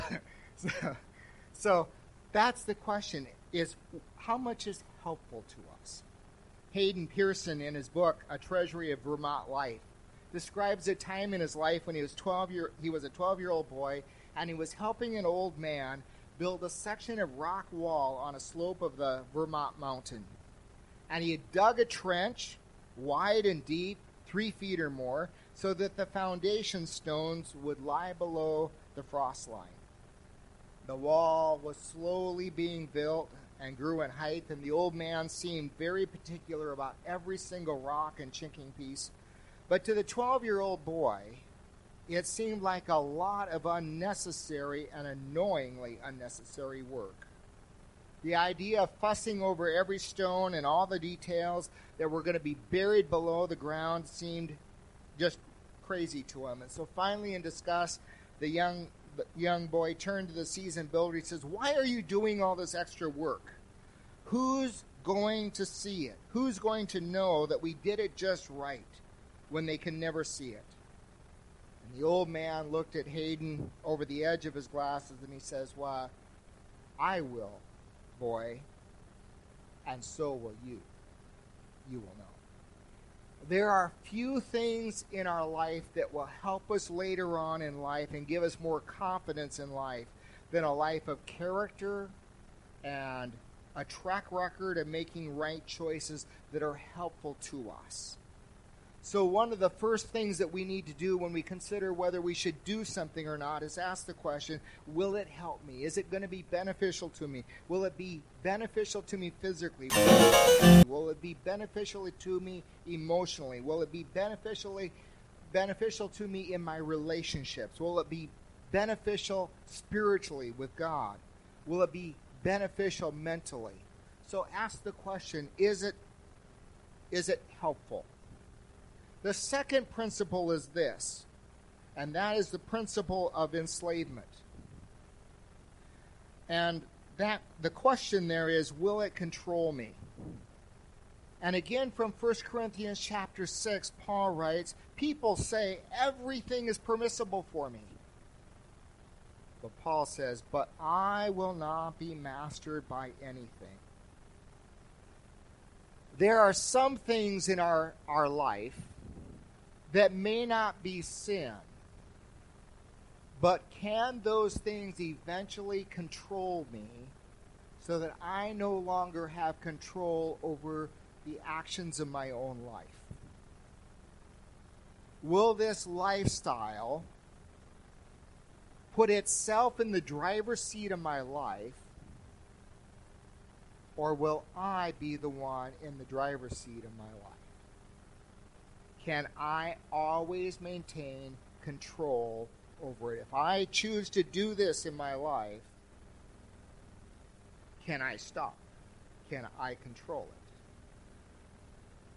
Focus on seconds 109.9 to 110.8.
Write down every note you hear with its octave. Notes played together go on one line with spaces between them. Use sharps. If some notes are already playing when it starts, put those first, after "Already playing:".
G#2 A5 A#5 C6
A#2 F#3 G#3 A3 C4
C#4 E4 F4 G#4 A#4
G#4 A#4 C5 C#5 D#5 F5
B4 G5
D2 F3 G4 A5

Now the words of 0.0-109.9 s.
so, so that's the question is how much is helpful to us? Hayden Pearson, in his book A Treasury of Vermont Life, describes a time in his life when he was 12 year he was a 12 year old boy and he was helping an old man build a section of rock wall on a slope of the Vermont mountain. And he had dug a trench wide and deep, three feet or more, so that the foundation stones would lie below the frost line. The wall was slowly being built and grew in height, and the old man seemed very particular about every single rock and chinking piece. But to the 12 year old boy, it seemed like a lot of unnecessary and annoyingly unnecessary work. The idea of fussing over every stone and all the details that were going to be buried below the ground seemed just crazy to him. And so finally, in disgust, the young young boy turned to the seasoned builder. He says, Why are you doing all this extra work? Who's going to see it? Who's going to know that we did it just right when they can never see it? And the old man looked at Hayden over the edge of his glasses and he says, Why, I will, boy, and so will you. You will know. There are few things in our life that will help us later on in life and give us more confidence in life than a life of character and a track record of making right choices that are helpful to us. So, one of the first things that we need to do when we consider whether we should do something or not is ask the question Will it help me? Is it going to be beneficial to me? Will it be beneficial to me physically?